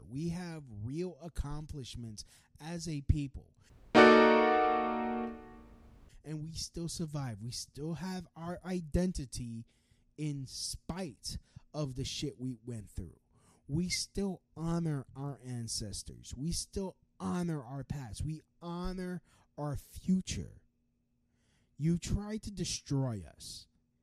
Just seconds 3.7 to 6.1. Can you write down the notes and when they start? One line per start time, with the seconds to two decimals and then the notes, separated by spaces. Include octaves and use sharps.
3.95 A#3 D#4 F#4 A4 D5 F#5